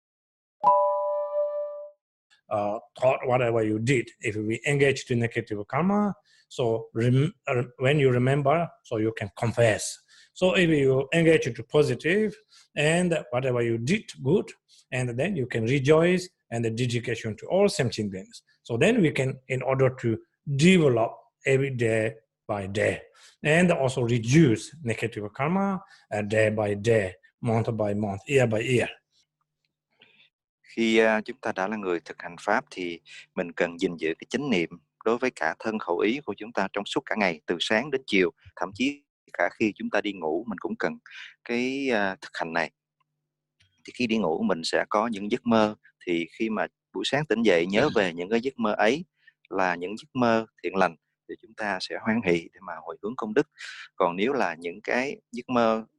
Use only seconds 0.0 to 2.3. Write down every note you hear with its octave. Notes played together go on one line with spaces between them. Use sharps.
D5 G#5 B5